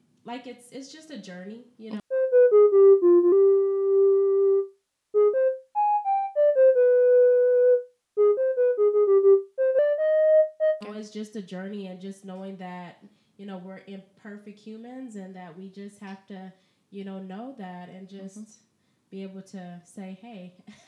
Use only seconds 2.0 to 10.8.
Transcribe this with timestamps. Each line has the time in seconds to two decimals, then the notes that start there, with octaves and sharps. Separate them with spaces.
2.10 C5
2.32 B4
2.51 G#4
2.72 G4
3.02 F4
3.23 F4
3.32 G4
5.14 G#4
5.34 C5
5.75 G#5
6.05 G5
6.35 D5
6.55 C5
6.75 B4
8.17 G#4
8.37 C5
8.57 B4
8.77 G#4
8.93 G#4
9.07 G4
9.23 G4
9.58 C5
9.74 C5
9.79 D5
9.98 D#5
10.60 D#5